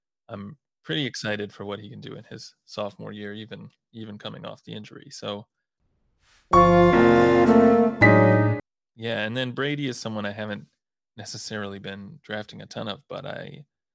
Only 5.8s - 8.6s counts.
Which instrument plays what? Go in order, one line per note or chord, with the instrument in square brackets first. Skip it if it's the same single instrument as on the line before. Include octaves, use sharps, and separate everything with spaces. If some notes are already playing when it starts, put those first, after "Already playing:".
[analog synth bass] G1 [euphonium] F3 [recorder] F4 [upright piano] C#6
[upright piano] F#1 [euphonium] A#2 [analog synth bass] C4
[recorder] A3 [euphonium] A#3
[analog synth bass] A2 [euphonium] F#3 [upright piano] G#3 D4 B6 [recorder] D#4